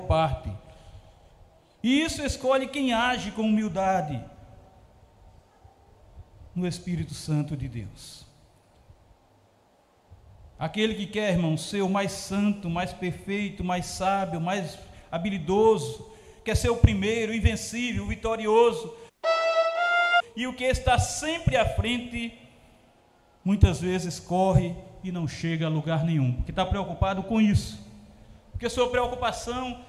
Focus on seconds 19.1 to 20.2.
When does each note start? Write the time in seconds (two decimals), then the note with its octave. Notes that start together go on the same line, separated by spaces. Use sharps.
19.25 E5
19.77 F5